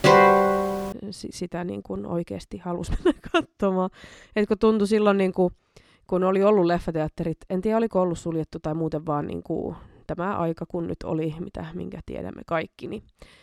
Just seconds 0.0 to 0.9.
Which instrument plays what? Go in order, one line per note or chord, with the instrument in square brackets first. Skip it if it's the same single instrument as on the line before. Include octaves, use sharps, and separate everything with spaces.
[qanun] G3 F#4 B4 C5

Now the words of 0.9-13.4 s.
sitä niin kun oikeasti halusi mennä katsomaan. Et kun tuntui silloin, niin kun, kun oli ollut leffateatterit, en tiedä oliko ollut suljettu tai muuten vaan niin kun, tämä aika, kun nyt oli, mitä, minkä tiedämme kaikki, niin,